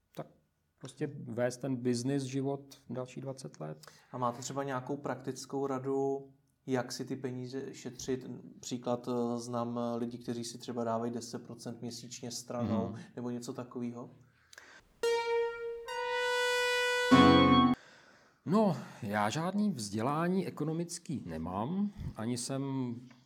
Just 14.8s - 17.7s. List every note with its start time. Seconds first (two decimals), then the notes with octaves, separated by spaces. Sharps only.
15.03 A#4
15.88 B4 A#5
17.11 F#2 C#3 B3 C4 E4 F#5 C#6